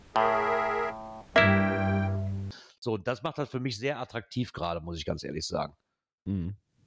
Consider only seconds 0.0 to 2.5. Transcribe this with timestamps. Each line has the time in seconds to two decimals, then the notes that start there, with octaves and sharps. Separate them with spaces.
0.16 A2 G#4 A#4 E5
1.36 G2 A#3 E4 E5 G5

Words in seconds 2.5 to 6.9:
So, und das macht das für mich sehr attraktiv gerade, muss ich ganz ehrlich sagen. Mhm.